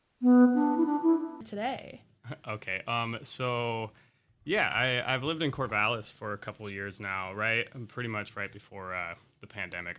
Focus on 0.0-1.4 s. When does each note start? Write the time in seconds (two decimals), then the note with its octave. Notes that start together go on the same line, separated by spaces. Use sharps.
0.22 B3
0.55 D4
0.77 E4
0.86 D4
1.03 E4